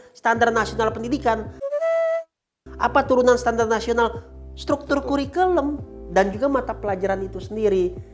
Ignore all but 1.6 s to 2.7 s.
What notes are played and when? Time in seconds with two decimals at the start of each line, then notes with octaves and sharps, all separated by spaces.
1.61 C#5
1.71 D5
1.80 E5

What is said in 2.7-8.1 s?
Apa turunan standar nasional? Struktur kurikulum dan juga mata pelajaran itu sendiri.